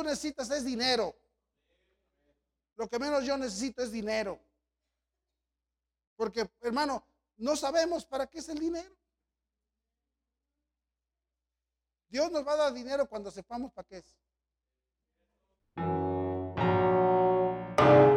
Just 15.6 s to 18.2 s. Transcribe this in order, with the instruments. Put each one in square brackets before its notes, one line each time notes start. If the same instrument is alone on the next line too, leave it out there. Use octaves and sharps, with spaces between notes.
[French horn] F#2 [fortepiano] E3
[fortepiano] A#1 A#5 [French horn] F#3
[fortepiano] C2 A#2 D#3 [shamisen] D3 [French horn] G#4